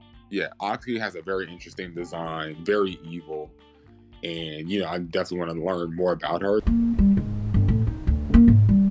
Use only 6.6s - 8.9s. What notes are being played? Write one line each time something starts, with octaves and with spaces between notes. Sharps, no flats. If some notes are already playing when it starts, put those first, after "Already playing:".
A#3
G3
G#2
G1
A2
D#4
D2
A#3
G#2
G3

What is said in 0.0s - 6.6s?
yeah, Aki has a very interesting design, very evil, and you know, I definitely want to learn more about her.